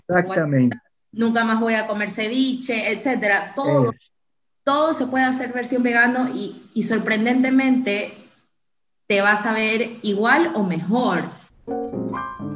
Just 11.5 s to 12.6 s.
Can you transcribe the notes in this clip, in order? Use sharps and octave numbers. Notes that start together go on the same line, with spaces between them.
A#3 C#4 A#4 C5 F#5
A#2 F#3 G#3 C4 C#4
B5 C6 D6 G6
G#2 D3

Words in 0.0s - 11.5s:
Exactamente. nunca más voy a comer ceviche, etcétera. Todo, todo se puede hacer versión vegano y, y sorprendentemente te vas a ver igual o mejor